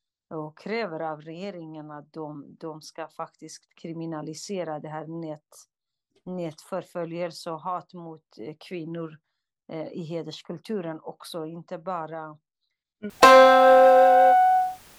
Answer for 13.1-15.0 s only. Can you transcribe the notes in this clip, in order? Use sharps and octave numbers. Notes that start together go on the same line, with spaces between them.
C4 C5 F#5